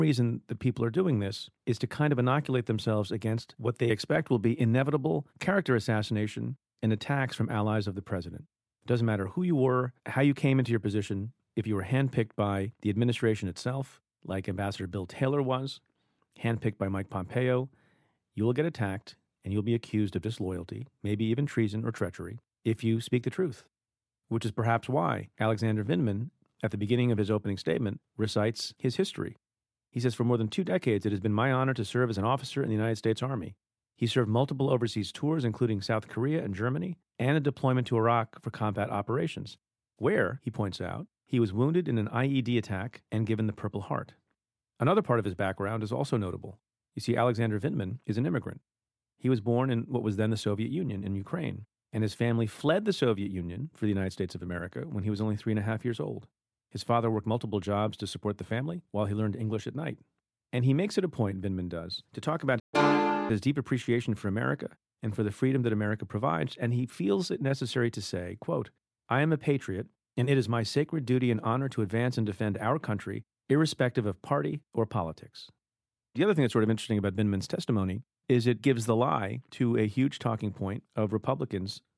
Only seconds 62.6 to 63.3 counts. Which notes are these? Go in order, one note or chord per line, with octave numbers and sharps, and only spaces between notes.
D3 G#3 D4 F4 G#4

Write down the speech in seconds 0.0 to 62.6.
reason that people are doing this is to kind of inoculate themselves against what they expect will be inevitable character assassination and attacks from allies of the president. It doesn't matter who you were, how you came into your position, if you were handpicked by the administration itself, like Ambassador Bill Taylor was, handpicked by Mike Pompeo, you will get attacked and you'll be accused of disloyalty, maybe even treason or treachery, if you speak the truth. Which is perhaps why Alexander Vindman, at the beginning of his opening statement, recites his history. He says, For more than two decades, it has been my honor to serve as an officer in the United States Army. He served multiple overseas tours, including South Korea and Germany, and a deployment to Iraq for combat operations, where, he points out, he was wounded in an IED attack and given the Purple Heart. Another part of his background is also notable. You see, Alexander Vindman is an immigrant. He was born in what was then the Soviet Union in Ukraine, and his family fled the Soviet Union for the United States of America when he was only three and a half years old. His father worked multiple jobs to support the family while he learned English at night. And he makes it a point, Vindman does, to talk about